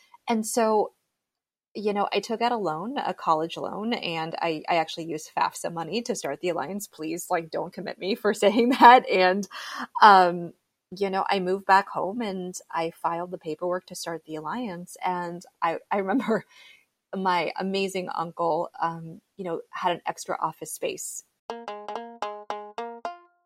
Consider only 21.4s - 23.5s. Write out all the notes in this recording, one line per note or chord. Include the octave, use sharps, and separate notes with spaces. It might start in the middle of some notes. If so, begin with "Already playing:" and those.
A#3
G#3
G#3
A#3
G#3
G#3
A#3
F4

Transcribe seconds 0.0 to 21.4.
and so you know, I took out a loan, a college loan, and I, I actually used FAFSA money to start the alliance. Please, like, don't commit me for saying that. And, um, you know, I moved back home and I filed the paperwork to start the alliance. And I, I remember my amazing uncle, um, you know, had an extra office space.